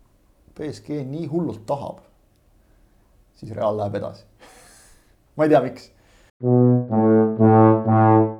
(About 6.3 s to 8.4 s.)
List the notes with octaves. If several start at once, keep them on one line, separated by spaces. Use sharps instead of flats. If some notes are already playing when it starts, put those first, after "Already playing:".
B2
A2
A2
A2